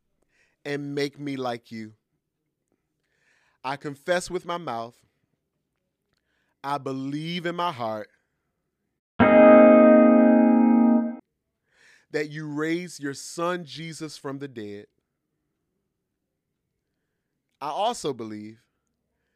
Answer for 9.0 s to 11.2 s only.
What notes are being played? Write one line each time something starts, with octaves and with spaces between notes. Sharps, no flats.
A#3 C4 D#4 G#4 D#5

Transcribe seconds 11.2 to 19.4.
that you raised your son Jesus from the dead. I also believe